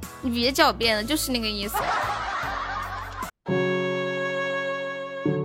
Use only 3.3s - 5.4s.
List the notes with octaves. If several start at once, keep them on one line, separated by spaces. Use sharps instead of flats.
C#3 F#3 C#4 F#4 C#5
D3 F#3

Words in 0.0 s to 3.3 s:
你别狡辩了，就是那个意思。